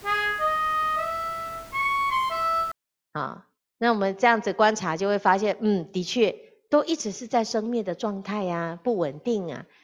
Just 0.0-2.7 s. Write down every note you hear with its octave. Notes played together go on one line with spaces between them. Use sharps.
G#4
D#5
E5
C#6
C6
E5